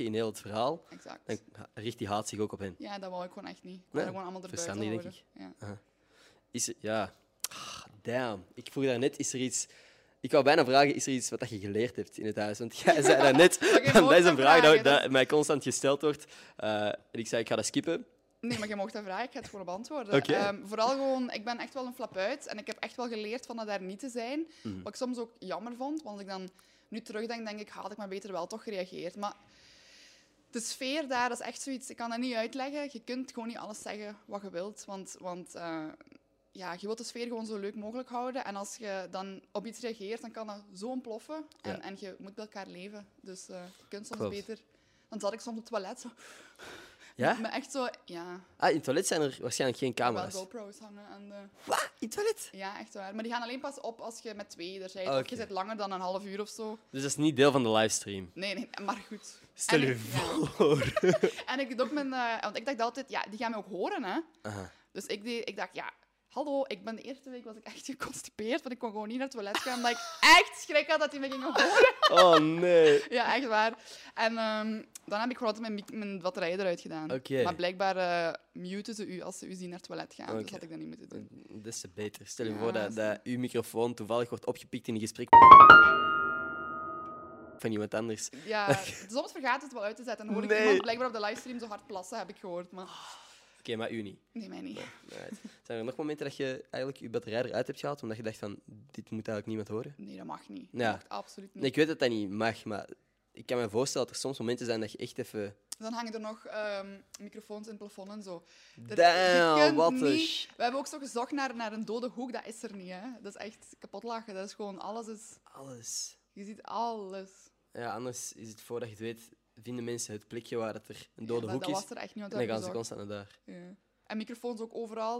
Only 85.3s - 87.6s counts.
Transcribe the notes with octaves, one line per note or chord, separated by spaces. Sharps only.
A#5
C6
C#6
D#6
F6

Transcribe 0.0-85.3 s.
in heel het verhaal, Exact. dan richt die haat zich ook op hen. Ja, dat wou ik gewoon echt niet. Ik Nee, gewoon allemaal erbij verstandig, denk houden. Ja. Is er, ja. Ah, damn. Ik vroeg daarnet, is er iets... Ik wou bijna vragen, is er iets wat je geleerd hebt in het huis? Want jij zei daarnet, mag dat is een vraag dat, vragen, dat dat mij constant gesteld wordt. Eh, en ik zei, ik ga dat skippen. Nee, maar je mocht dat vragen, ik ga het gewoon beantwoorden. Oké. Ehm, vooral gewoon, ik ben echt wel een flapuit en ik heb echt wel geleerd van dat daar niet te zijn. Mhm. Wat ik soms ook jammer vond, want als ik dan nu terugdenk, denk ik, had ik maar beter wel toch gereageerd. Maar de sfeer daar, dat is echt zoiets, ik kan dat niet uitleggen. Je kunt gewoon niet alles zeggen wat je wilt, want, want eh, ja, je wilt de sfeer gewoon zo leuk mogelijk houden. En als je dan op iets reageert, dan kan dat zo ontploffen. En, Ja. en je moet bij elkaar leven. Dus eh, je kunt soms Klopt. beter... Dan zat ik soms op het toilet zo... Ja? Maar echt zo, ja... Ah, in het toilet zijn er waarschijnlijk geen Wel camera's. GoPro's hangen aan de... Wat? In het toilet? Ja, echt waar. Maar die gaan alleen pas op als je met twee er bent. Je zit langer dan een half uur of zo. Dus dat is niet deel van de livestream. Nee, nee, maar goed. Stel En je ik- ja. voor. En ik doe ook mijn... eh, want ik dacht altijd, ja, die gaan me ook horen, hè. Aha. Dus ik, deed, ik dacht, ja... Hallo, ik ben de eerste week was ik echt geconstipeerd, want ik kon gewoon niet naar het toilet gaan, omdat ik echt schrik had dat die me gingen horen. Oh, nee. Ja, echt waar. En ehm, dan heb ik gewoon altijd mijn, mijn batterij eruit gedaan. Oké. Maar blijkbaar eh muten ze u als ze u zien naar het toilet gaan, Oké. dus had ik dat niet moeten doen. Des te beter. Stel je Ja, voor dat, dat dat uw microfoon toevallig wordt opgepikt in een gesprek